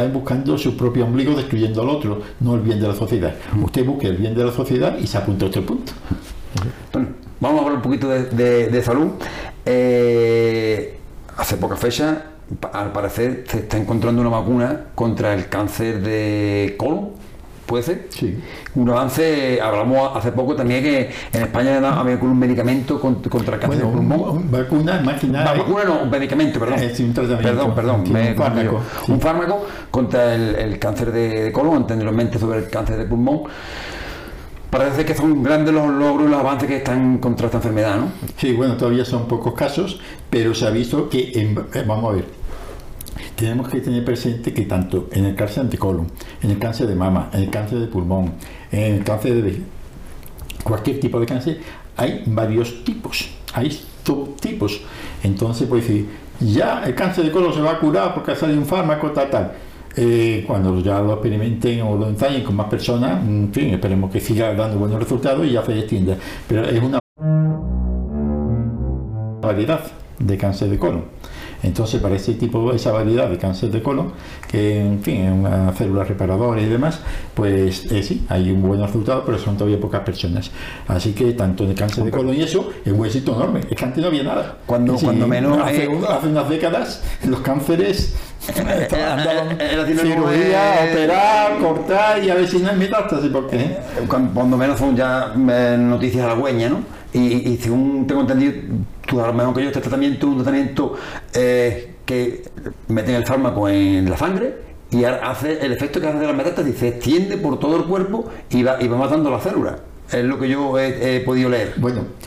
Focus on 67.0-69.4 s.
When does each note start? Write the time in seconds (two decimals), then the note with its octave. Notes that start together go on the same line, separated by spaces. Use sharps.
67.21 D#3
67.57 B1
68.09 D2
68.45 A#2
68.79 C2
69.09 A2